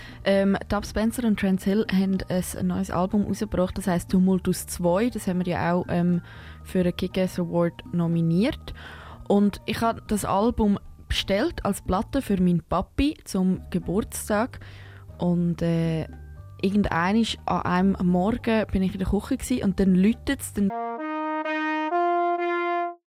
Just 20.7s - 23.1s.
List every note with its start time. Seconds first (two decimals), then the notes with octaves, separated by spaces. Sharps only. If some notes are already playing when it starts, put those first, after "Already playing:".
Already playing: A#3
20.98 D#4
21.44 D#4
21.91 F4
22.38 F4